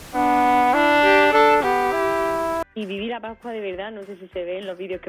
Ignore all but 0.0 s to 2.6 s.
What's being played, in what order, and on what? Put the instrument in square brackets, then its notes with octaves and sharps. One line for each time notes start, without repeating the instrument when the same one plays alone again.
[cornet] B3 [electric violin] D4
[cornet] D4 [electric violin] E4
[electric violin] G4
[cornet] D4 [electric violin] A4
[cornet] B3 [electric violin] G4
[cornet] E4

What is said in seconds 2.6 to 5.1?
Y viví la Pascua de verdad, no sé si se ve en los vídeos que